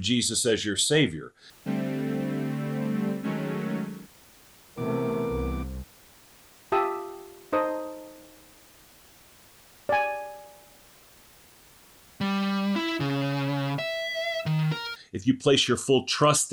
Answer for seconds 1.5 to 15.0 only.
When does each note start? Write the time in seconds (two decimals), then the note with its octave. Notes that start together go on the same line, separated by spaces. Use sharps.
1.65 D3 G3 A3 C4
3.23 D#3 F#3 G#3 A3 C#4
4.78 C3 E3 A3 B3 A#4 D6
5.27 C2
6.72 F4 G4 E5 A5 D#6 E6
7.53 D#4 A4 C5 D#5 D#6
9.89 D5 G#5
12.21 G3
12.76 E4
13.00 C#3
13.79 E5
14.46 D#3
14.72 A#4